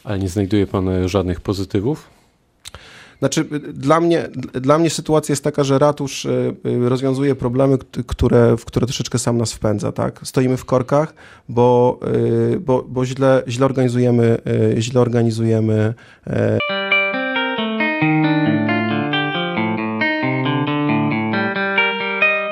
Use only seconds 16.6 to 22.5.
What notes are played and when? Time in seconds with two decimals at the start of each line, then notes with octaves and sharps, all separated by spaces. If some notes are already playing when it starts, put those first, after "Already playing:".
Already playing: D5
16.69 G3
16.92 D5
17.14 C4
17.36 A#4
17.58 A3
17.80 D#4
18.02 D#3
18.24 D4
18.46 A2
18.69 F4
18.91 D3
19.13 G4
19.35 F3
19.57 A2
19.78 A2
20.01 D#4
20.23 C3
20.45 D3
20.68 D3
20.89 A2
21.11 A2
21.33 G3
21.56 G3
21.78 A#4
22.00 G3
22.22 D#5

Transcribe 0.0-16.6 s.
Ale nie znajduje pan e, żadnych pozytywów? Znaczy, dla mnie, dla mnie sytuacja jest taka, że ratusz y, y, rozwiązuje problemy, które, w które troszeczkę sam nas wpędza, tak? Stoimy w korkach, bo, y, bo, bo źle, źle organizujemy, źle organizujemy,